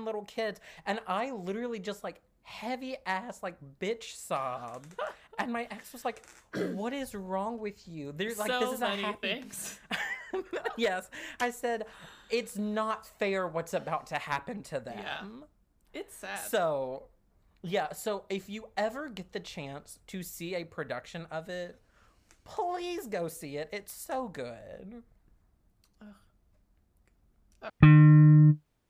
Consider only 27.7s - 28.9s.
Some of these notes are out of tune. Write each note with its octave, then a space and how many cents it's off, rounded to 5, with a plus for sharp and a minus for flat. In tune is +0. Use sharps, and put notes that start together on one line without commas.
D#3 -45